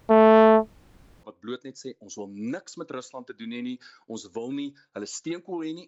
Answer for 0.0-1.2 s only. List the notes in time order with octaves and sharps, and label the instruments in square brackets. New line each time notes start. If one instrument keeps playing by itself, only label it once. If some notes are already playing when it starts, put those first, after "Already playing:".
[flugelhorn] A3